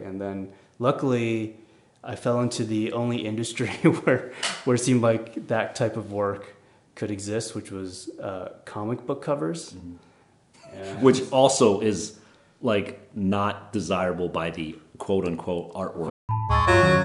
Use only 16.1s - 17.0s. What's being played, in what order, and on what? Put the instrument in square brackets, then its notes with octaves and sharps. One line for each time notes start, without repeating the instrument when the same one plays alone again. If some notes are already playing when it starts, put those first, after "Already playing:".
[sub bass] A2 [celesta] A5 B5
[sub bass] D2 [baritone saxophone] G#3 [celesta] C#6 E6 A6
[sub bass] G2 [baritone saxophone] F#3 [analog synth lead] F4
[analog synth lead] F#2 [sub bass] D#3